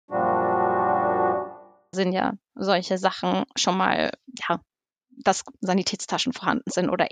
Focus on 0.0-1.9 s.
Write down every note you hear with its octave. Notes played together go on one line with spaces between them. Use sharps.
F#2 A#2 F3 G3 D4 F#4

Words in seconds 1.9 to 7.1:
sind ja solche Sachen schon mal ja dass Sanitätstaschen vorhanden sind oder